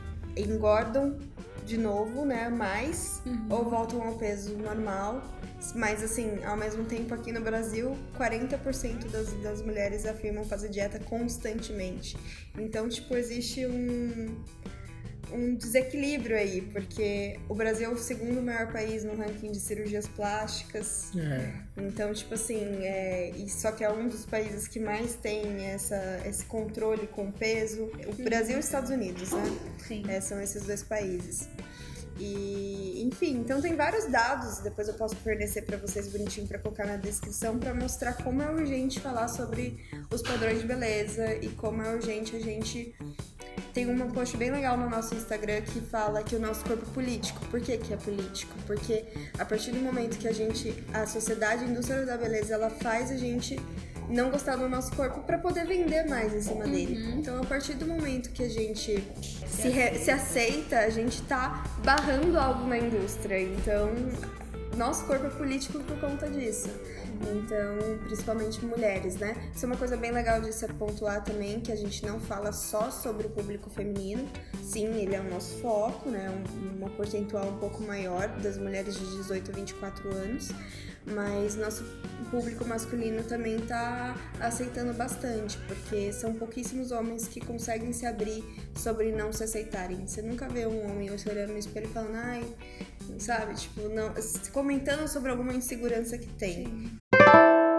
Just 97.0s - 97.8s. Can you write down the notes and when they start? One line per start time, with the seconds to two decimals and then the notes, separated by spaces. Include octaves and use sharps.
97.13 C5
97.20 D5
97.27 A4
97.34 E4